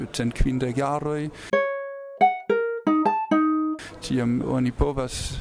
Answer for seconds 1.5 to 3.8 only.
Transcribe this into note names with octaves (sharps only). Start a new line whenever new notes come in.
C#5
F#5
A#4
D#4
A5
D#4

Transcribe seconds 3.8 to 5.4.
tiam oni povas